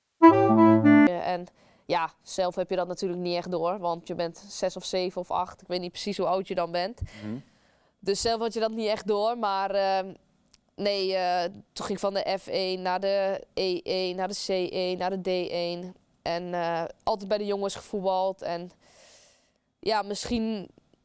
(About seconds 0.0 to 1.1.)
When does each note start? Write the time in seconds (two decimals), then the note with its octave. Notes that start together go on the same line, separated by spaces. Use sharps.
0.23 E4
0.31 A2 G4
0.48 A3
0.56 E4
0.65 A2
0.82 A3 D4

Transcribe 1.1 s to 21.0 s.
En ja, zelf heb je dat natuurlijk niet echt door, want je bent zes of zeven of acht. Ik weet niet precies hoe oud je dan bent. Dus zelf had je dat niet echt door. Maar ehm, nee, eh, toen ging ik van de F1 naar de E1, naar de C1, naar de D1. En eh, altijd bij de jongens gevoetbald. En ja, misschien